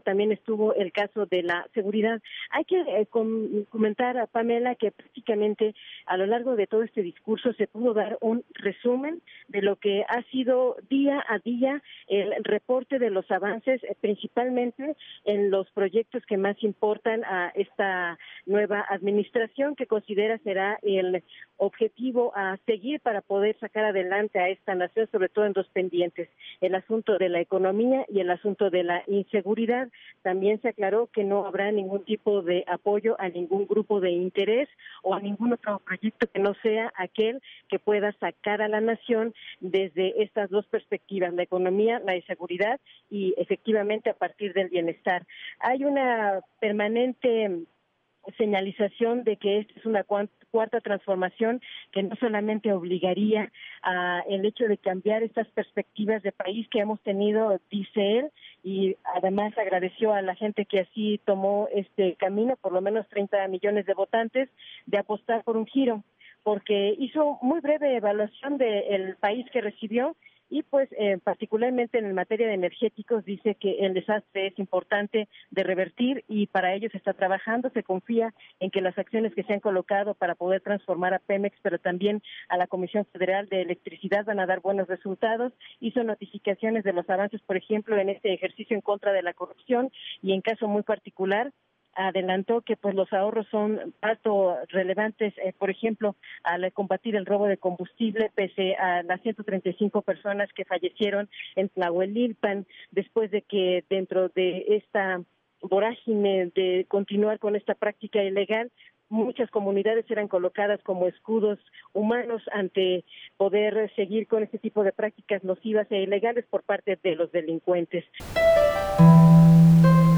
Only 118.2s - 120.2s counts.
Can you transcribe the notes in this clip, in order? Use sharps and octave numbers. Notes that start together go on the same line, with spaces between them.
E5
D5
G5
E3
C5